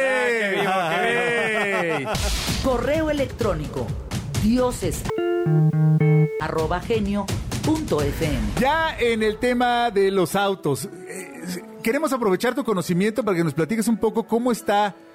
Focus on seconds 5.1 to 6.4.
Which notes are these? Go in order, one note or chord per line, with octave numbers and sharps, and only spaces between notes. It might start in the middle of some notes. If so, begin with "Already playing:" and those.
Already playing: A4
F4
D#3
D#3
D#3 A4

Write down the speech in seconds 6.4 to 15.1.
dioses@genio.fm. Ya en el tema de los autos, eh, queremos aprovechar tu conocimiento para que nos platiques un poco cómo está